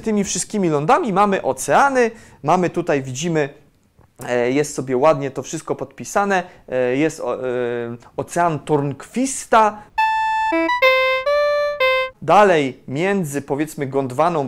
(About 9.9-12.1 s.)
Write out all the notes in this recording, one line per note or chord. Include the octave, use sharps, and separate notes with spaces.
A5
E4
B5
C5
D5
C5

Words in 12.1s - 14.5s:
dalej między powiedzmy Gondwaną